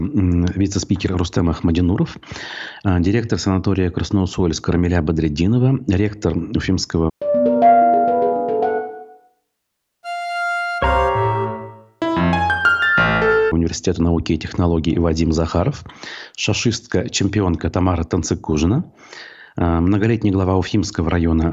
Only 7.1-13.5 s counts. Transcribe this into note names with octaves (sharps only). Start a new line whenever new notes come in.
D5
B3
A#4
F5
E4
G#4
B4
G#4
D4
A4
F#5
F5 F6
C2 G4 C5 C#5 F5 A#5 F6
A2 E5
E4
F2
G#5
G6
F6
A6
A1
A4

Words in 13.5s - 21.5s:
университета науки и технологий Вадим Захаров, шашистка, чемпионка Тамара Танцикужина, э, многолетний глава Уфимского района